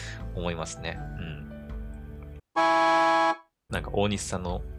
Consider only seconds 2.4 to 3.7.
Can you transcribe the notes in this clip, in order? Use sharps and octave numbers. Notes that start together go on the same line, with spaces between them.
E4 G#5 C#6